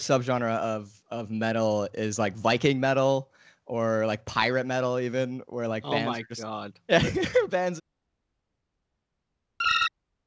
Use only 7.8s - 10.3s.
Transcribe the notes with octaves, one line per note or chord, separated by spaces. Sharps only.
E6 F6 A#6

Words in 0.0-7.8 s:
subgenre of of metal is like Viking metal or like pirate metal, even where like Oh bands my are just god. bands